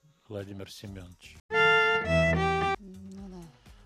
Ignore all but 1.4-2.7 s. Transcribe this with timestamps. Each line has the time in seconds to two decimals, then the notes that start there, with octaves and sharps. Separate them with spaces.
1.53 A4 F5
2.06 E2 E5
2.37 G4